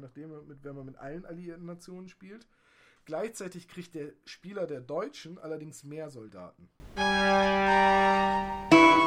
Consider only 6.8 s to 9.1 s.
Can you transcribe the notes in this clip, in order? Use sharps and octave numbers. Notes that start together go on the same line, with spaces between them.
G3 G#5
A#5
G2 E4 B4 C#6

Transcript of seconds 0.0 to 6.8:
nachdem, mit, wenn man mit allen alliierten Nationen spielt. Gleichzeitig kriegt der Spieler der Deutschen allerdings mehr Soldaten.